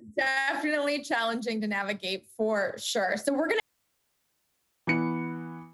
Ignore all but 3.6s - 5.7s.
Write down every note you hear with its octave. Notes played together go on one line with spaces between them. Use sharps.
E3 B3 C#7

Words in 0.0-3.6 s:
Definitely challenging to navigate for sure. So we're going